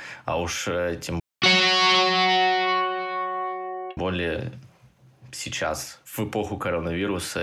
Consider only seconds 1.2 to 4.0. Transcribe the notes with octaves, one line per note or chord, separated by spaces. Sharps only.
F#4 C#5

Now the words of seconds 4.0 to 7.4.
более сейчас, в эпоху коронавируса,